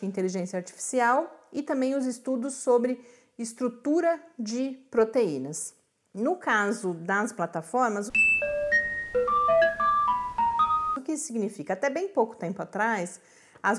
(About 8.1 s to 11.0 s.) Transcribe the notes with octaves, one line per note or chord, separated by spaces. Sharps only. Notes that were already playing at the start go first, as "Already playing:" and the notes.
E7
D5
A#6
B4
D6
E5
G#6
D6
B5
A#5
D#6